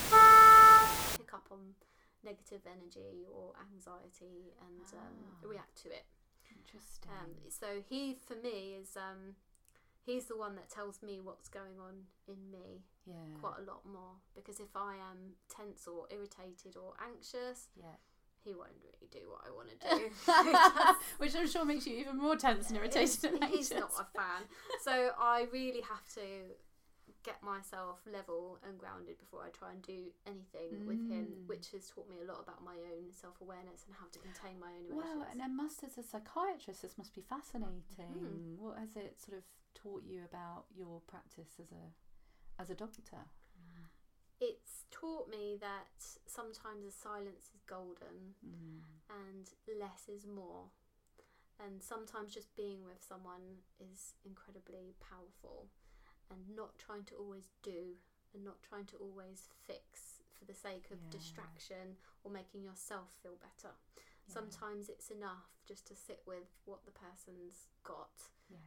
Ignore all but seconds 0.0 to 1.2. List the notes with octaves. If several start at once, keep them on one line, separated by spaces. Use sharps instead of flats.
A4